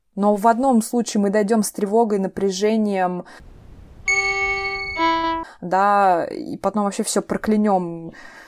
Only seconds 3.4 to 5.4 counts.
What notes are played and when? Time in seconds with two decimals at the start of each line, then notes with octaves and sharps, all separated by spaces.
4.08 G4 C#7
4.97 E4